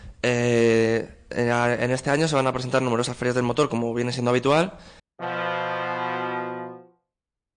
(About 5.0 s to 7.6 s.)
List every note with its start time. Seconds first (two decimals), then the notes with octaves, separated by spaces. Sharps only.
5.21 B2 F3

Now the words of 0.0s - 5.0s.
en este año se van a presentar numerosas ferias del motor, como viene siendo habitual,